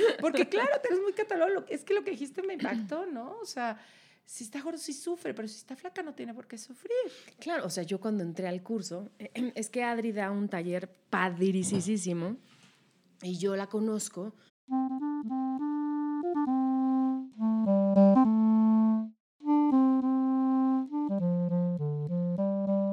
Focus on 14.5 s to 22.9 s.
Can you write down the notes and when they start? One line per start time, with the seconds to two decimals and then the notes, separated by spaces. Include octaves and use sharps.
14.71 C4
14.89 C4
15.00 D4
15.23 A3
15.30 C4
15.59 D4
16.23 F4
16.35 D4
16.47 C4
17.36 A3
17.66 G3
17.96 G3
18.16 C4
18.25 A3
19.43 D4
19.72 C4
20.02 C4
20.90 D4
21.09 G3
21.20 F3
21.49 F3
21.79 D3
22.09 F3
22.38 G3
22.67 G3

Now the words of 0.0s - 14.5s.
Porque claro, tienes muy que- Es que lo que dijiste me impactó, ¿no? O sea, si está gordo sí sufre, pero si está flaca no tiene por qué sufrir. Claro, o sea, yo cuando entré al curso, es que Adri da un taller padricísimo y yo la conozco